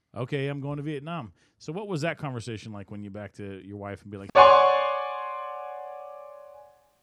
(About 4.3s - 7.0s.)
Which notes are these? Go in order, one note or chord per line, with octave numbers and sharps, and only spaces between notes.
C#5 D5 F#5 G#5 C6 C#6